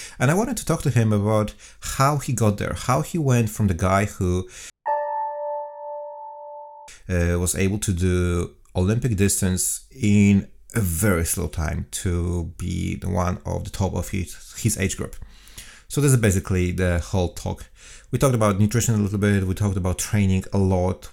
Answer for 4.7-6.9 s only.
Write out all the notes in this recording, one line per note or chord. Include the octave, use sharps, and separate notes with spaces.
D5 A5 A#5